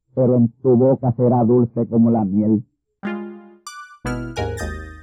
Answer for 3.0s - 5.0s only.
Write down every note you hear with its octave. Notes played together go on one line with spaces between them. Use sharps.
G3 G#3 F4
D6 F#6
G#1 B2 B3 E4 F6
G1 D#2 G#2 A#4 G#5 F#6
G#1 D#2 D#6 G6 A6 A#6